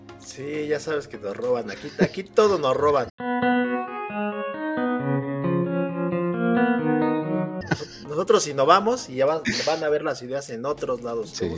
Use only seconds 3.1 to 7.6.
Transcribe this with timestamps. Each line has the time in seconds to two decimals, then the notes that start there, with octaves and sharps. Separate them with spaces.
3.20 B3
3.42 B3
3.64 F#4
3.88 G#4
4.10 G#3
4.32 C#5
4.54 D#4
4.77 B3
5.00 C#3
5.22 C#3
5.44 F3
5.66 C#4
5.89 F3
6.12 F3
6.34 A#3
6.57 B3
6.79 D#3
7.02 D#4
7.23 F#3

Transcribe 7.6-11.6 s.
Nos- Nosotros innovamos y ya van, van a ver las ideas en otros lados, como